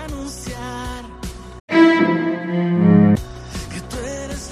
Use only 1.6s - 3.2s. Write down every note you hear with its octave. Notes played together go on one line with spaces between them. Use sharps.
E4
F3
F3
G#2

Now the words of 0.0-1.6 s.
anunciar